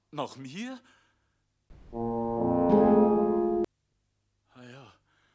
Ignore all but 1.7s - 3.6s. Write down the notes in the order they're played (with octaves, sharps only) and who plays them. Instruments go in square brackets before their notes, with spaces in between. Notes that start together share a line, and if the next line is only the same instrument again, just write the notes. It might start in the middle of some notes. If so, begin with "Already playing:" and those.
[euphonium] A#2
F2
[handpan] G#3 A3 G#4
[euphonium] F4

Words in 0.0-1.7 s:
Nach mir?